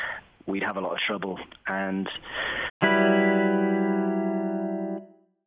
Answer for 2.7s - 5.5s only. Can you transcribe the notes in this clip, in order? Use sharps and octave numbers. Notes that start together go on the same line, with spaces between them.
F#3 G3 E4 B4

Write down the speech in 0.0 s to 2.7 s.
we'd have a lot of trouble. And